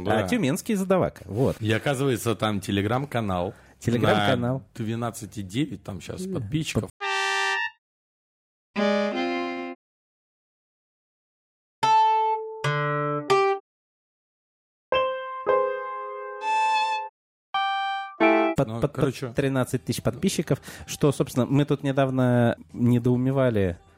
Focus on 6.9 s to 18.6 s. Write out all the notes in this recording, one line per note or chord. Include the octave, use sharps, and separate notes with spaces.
G4 A5 A#5
G#3 D5
C4 F4
A4
D3
G4
C5 E7 G7
G#4 B4 C5
A5
G5 D6
A3 E4 F4 G4 E5 G#5 D7